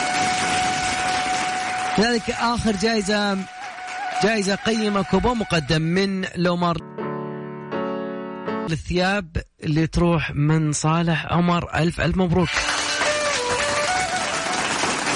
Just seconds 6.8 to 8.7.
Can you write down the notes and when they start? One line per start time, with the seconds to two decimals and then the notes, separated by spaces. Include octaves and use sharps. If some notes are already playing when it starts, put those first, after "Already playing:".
Already playing: D3 F#3 A3
6.98 D3 F#3 A3
7.72 F#3 A3 C#4
8.46 F#3 A3 C#4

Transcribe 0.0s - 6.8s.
كذلك آخر جائزة جائزة قيمة كوبون مقدم من لومار